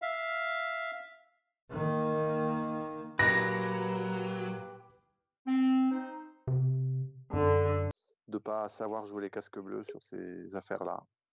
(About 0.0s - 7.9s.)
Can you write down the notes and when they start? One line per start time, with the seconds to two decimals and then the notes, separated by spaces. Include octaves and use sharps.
0.02 E5 F5
1.71 D#3 A#3
3.19 A#2 F#3 G4 B4 A#6
5.46 C4
5.91 D#4 C5
6.47 C3
7.34 F#2 D3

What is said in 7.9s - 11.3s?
de ne pas savoir jouer les casques bleus sur ces affaires-là